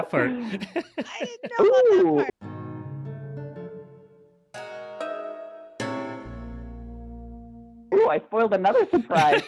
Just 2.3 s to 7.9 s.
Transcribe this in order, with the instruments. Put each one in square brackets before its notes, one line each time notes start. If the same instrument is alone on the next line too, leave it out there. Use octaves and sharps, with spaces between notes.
[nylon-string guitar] G#2 B2 D#3
[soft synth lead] C#3
[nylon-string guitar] A3
[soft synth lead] C#3
[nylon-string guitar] D4
[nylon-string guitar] F3 [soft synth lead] A4
[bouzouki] G#3 F#4 A#4
[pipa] D#4 D#5 E5
[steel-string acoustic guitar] C3 [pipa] D4 [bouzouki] E4 C#5 E5
[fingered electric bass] A#1 [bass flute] A#3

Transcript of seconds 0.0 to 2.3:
that part. I didn't know about that part.